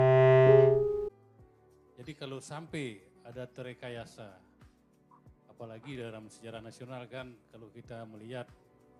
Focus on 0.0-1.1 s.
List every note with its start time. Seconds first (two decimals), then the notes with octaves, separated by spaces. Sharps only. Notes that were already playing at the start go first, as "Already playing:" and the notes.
Already playing: C3 G4
0.46 G#4